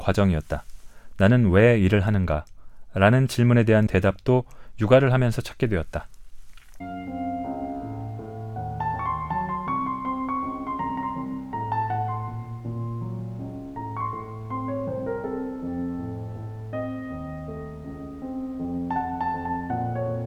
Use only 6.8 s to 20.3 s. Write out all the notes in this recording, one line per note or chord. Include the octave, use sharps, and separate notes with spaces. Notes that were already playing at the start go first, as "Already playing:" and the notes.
Already playing: F#2 F5
C4
C#2
A2
A2
D#2 F#5
A5
D#2
C#6
C6
F#3 A5
C6
C2 C#6
C6
C4 C6
C#6
C#2
C6
C2 A#5
A#5
C6
C2
A2 A#5
A5
A2 F#5
C6
A#2
A#2
F#3
C#2
A2 A#5
C#6
C6
A2
C4 C6
C#5
C2 C5
A#4
C4 A4
F2
A2
A2
C4 D#5
D#2
A3
C#2
C4
F2
A5
F2 F#5
A5
F2
A5
A#2 F#5
C#5
A#2